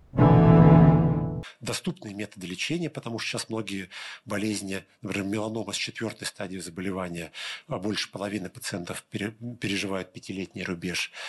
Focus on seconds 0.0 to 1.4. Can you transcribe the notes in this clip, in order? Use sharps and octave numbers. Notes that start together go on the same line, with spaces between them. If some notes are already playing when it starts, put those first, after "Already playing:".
F1 A#1 B2 D3 E3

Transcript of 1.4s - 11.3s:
доступные методы лечения, потому что сейчас многие болезни, например, меланома с четвертой стадии заболевания, а больше половины пациентов переживают пятилетний рубеж,